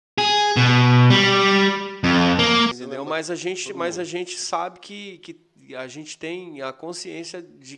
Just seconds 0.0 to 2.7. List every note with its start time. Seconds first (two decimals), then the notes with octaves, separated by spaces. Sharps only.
0.18 G#4
0.57 B2
1.10 G3
2.04 F2
2.39 A#3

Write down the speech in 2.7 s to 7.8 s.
Entendeu? Mas a gente, mas a gente sabe que, que a gente tem a consciência de